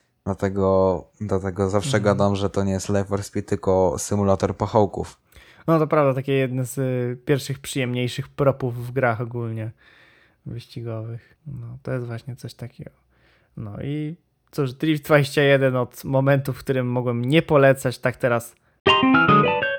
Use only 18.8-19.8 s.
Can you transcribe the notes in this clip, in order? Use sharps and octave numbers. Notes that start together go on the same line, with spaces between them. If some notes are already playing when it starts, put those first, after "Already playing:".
G4 D#5 A#5 C6
C4
E3 G#5 E6 F6
D3 F#3 G#3 D#5 D#6
B4 D5 A5
C#5 G6